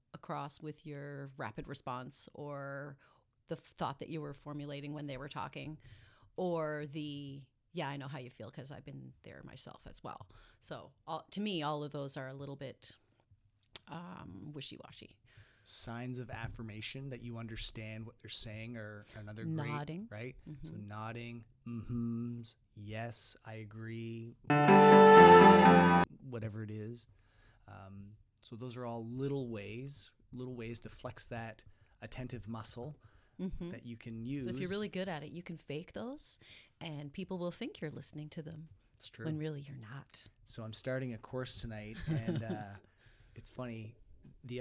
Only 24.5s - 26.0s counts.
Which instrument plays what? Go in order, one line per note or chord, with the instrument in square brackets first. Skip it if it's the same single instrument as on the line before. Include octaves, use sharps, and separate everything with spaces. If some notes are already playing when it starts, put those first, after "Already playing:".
Already playing: [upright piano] D3
[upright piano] G3 [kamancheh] A4
[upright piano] G3
F2
G3
F2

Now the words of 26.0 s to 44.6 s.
whatever it is. Um, so those are all little ways little ways to flex that attentive muscle that you can use if you're really good at it you can fake those and people will think you're listening to them it's true when really you're not So I'm starting a course tonight, and uh, it's funny. The